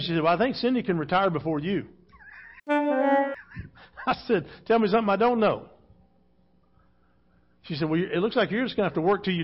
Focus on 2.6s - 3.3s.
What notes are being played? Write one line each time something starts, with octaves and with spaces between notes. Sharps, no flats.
D4
C4
C#4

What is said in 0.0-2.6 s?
And she said, "Well, I think Cindy can retire before you."